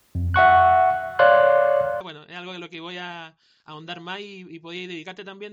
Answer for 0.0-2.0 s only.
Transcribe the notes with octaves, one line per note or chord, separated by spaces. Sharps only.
F2
E5 F#5 C#6 F#6
C#5 D5 F5 C6 F#6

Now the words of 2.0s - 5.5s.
bueno, es algo de lo que voy a, ahondar más y, y podías dedicarte también